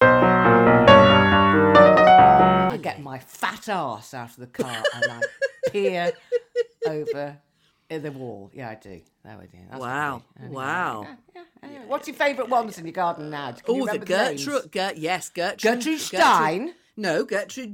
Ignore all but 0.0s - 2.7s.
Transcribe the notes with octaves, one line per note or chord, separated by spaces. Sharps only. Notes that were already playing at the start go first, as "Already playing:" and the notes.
B1 C5
F#3
A#2
B1
G2 C#5
G2
G2
D#3
F#3 D5
D#5
F#3 D#5
F#5
C#2
F#3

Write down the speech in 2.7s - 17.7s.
I get my fat ass out of the car and I peer over the wall. Yeah, I do. There we do. That's I Wow. Anyway. Wow. Yeah. What's your favourite ones in your garden now? Oh, the? Gertrude. Ger- yes, Gertrude. Gertrude Stein? No, Gertrude